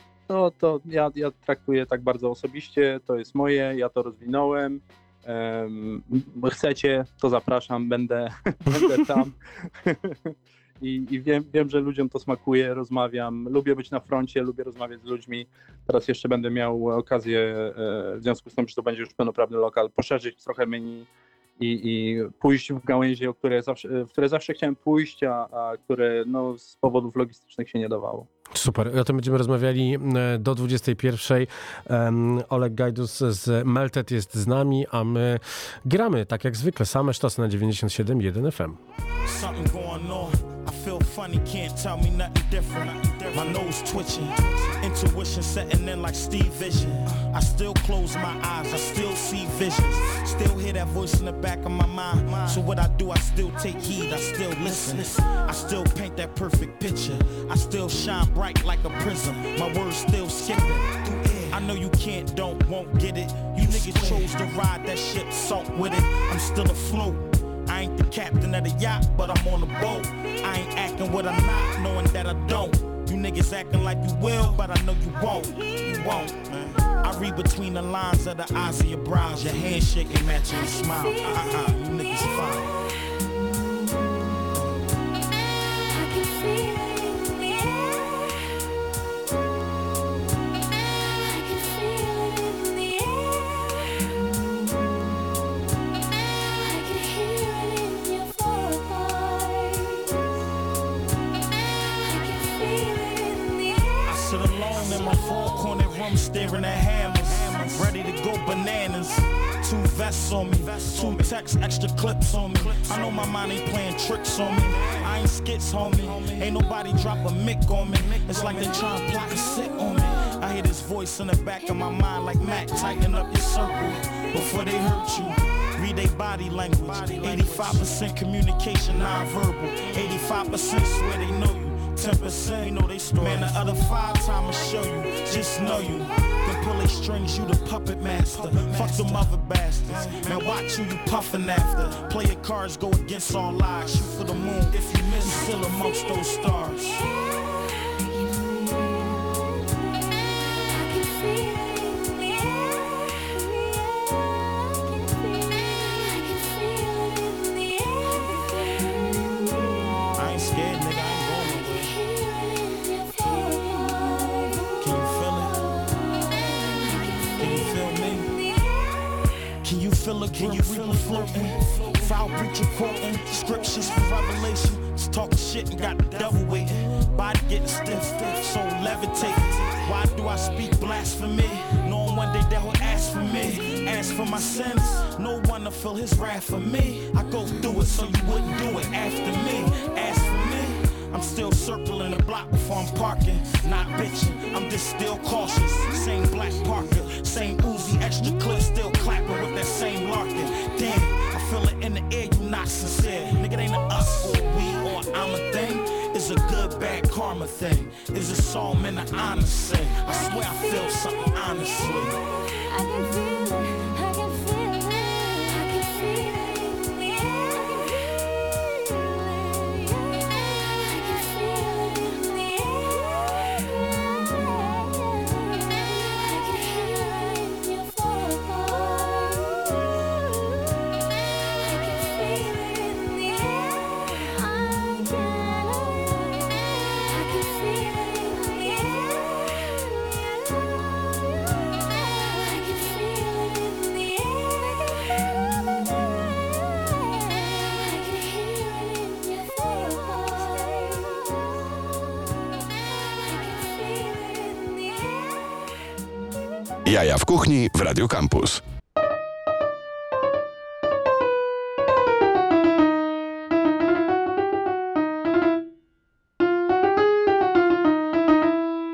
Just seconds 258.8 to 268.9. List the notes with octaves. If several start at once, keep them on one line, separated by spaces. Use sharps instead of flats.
D#5
D5
D#5
D#5
D5
C5
C#5
D5
D5
C#5
C5
B4
C#5
C5
B4
A#4
G4
F#4
E4
E4
D#4
E4
D#4
E4
F4
E4
F#4
F#4
G4
G4
F#4
D#4
E4
F4
E4
F4
F#4
G4
G#4
G4
F#4
F4
F4
D#4
E4
D#4
E4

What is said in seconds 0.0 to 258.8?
To, to ja, ja traktuję tak bardzo osobiście, to jest moje, ja to rozwinąłem. Em, chcecie, to zapraszam, będę, będę tam. i, i wiem, wiem, że ludziom to smakuje, rozmawiam, lubię być na froncie, lubię rozmawiać z ludźmi. Teraz jeszcze będę miał okazję, e, w związku z tym, że to będzie już pełnoprawny lokal, poszerzyć trochę menu i, i pójść w gałęzie, o które zawsze, w które zawsze chciałem pójść, a, a które no, z powodów logistycznych się nie dawało. Super. O tym będziemy rozmawiali e, do 21. Um, Oleg Gajdus z Melted jest z nami, a my gramy tak jak zwykle same sztosy na 97.1 FM. Feel funny, can't tell me nothing different. My nose twitching, intuition setting in like Steve Vision. I still close my eyes, I still see visions. Still hear that voice in the back of my mind. So what I do, I still take heed, I still listen. I still paint that perfect picture. I still shine bright like a prism. My words still skipping. I know you can't, don't, won't get it. You niggas chose to ride that ship, salt with it. I'm still afloat. I ain't the captain of the yacht, but I'm on the boat. I ain't acting what I'm not, knowing that I don't. You niggas acting like you will, but I know you won't. You won't, man. I read between the lines of the eyes of your brows. Your handshake ain't matching your smile. Uh-uh, you niggas fine. Staring at hammers, ready to go bananas. Two vests on me, two text, extra clips on me. I know my mind ain't playing tricks on me. I ain't skits, homie. Ain't nobody drop a mic on me. It's like they tryna plot and sit on me. I hear this voice in the back of my mind, like Mac, tighten up your circle before they hurt you. Read they body language. 85% communication, non-verbal. 85% swear they know you. 10% you know they story. Man, the other five time I'ma show you. Just know you. Can strings, you the puppet master. Fuck them other bastards. Man, watch who you puffin' after. Play your cards, go against all odds. Shoot for the moon. If you miss, still amongst those stars. Air. Can you feel it floating? Foul preacher quoting scriptures from Revelation. Just talking shit and got the devil waiting. Body getting stiff, soul levitating. Why do I speak blasphemy? Knowing one day that will ask for me. Ask for my sins. No one to feel his wrath for me. I go through it so you wouldn't do it after me. Ask for me. I'm still circling the block before I'm parking. Not bitching, I'm just still cautious. Same black Parker, same Uzi, extra clip, still clapping with that same larkin. Damn, I feel it in the air, you not sincere. Nigga, ain't a us or we or I'm a thing. It's a good, bad karma thing. It's a song and the honest sing. I swear I feel something honestly. I can feel it. Jaja w kuchni w Radio Campus.